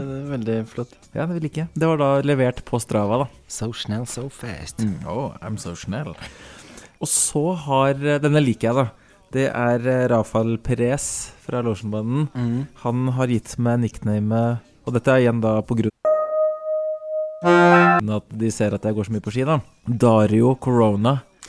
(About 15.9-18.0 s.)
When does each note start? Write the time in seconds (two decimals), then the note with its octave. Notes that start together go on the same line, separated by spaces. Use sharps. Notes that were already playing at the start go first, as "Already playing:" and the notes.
16.05 D#5
17.45 F3
17.72 G5 E6 A6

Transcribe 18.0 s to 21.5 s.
at de ser at jeg går så mye på ski, da. Dario Corona.